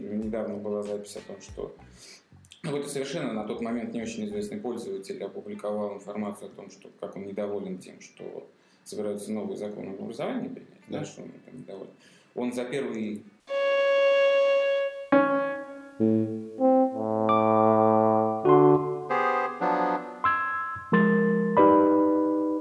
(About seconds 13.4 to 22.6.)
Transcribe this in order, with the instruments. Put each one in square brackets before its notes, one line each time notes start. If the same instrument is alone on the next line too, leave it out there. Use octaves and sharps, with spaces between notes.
[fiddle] C#5
[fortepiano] C#4
[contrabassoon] A2
[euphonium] C4
A2
[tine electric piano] D6
[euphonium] D3 [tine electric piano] F#4 C6
[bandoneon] B3 G4 G#4 C5
F3 F#3 B3 D4
[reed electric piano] C6 E6 G#6
F3 G#3 A#4 C6 A6
D#4 G4 B4 D5 B5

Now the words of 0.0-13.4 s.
Недавно была запись о том, что ну, это совершенно на тот момент не очень известный пользователь опубликовал информацию о том, что как он недоволен тем, что собираются новый закон об образовании принять, да, Да. что он там недоволен. Он за первый